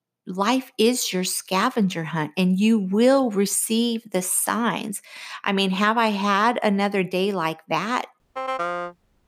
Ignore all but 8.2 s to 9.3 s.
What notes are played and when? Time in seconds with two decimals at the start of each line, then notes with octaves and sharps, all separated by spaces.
8.36 C4
8.47 C4
8.59 F3